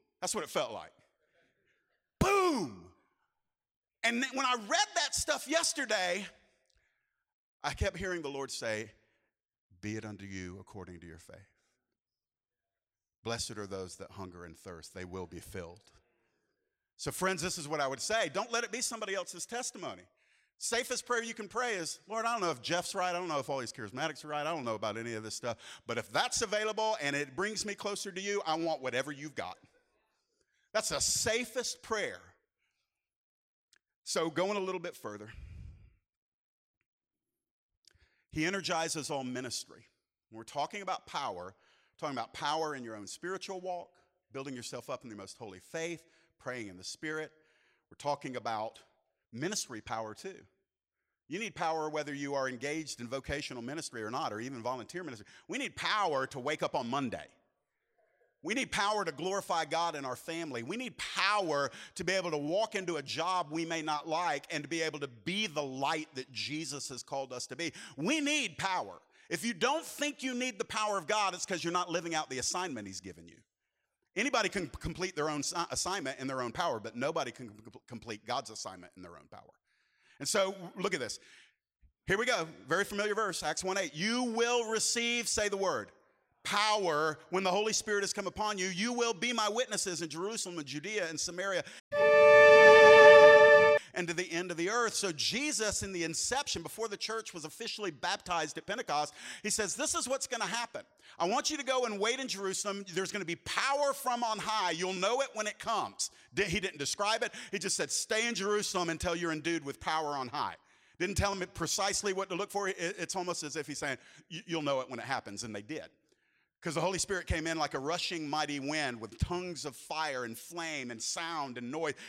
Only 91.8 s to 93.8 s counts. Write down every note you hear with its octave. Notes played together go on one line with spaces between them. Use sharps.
A4 D5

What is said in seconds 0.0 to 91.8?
that's what it felt like. Boom. And when I read that stuff yesterday, I kept hearing the Lord say, Be it unto you according to your faith. Blessed are those that hunger and thirst, they will be filled. So, friends, this is what I would say. Don't let it be somebody else's testimony. Safest prayer you can pray is, Lord, I don't know if Jeff's right. I don't know if all these charismatics are right. I don't know about any of this stuff. But if that's available and it brings me closer to you, I want whatever you've got. That's the safest prayer. So, going a little bit further, he energizes all ministry. When we're talking about power, talking about power in your own spiritual walk, building yourself up in the most holy faith, praying in the Spirit. We're talking about ministry power too. You need power whether you are engaged in vocational ministry or not, or even volunteer ministry. We need power to wake up on Monday. We need power to glorify God in our family. We need power to be able to walk into a job we may not like and to be able to be the light that Jesus has called us to be. We need power. If you don't think you need the power of God, it's because you're not living out the assignment He's given you. Anybody can complete their own assignment in their own power, but nobody can complete God's assignment in their own power. And so, look at this. Here we go. Very familiar verse, Acts 1 8. You will receive, say the word, power when the Holy Spirit has come upon you. You will be my witnesses in Jerusalem and Judea and Samaria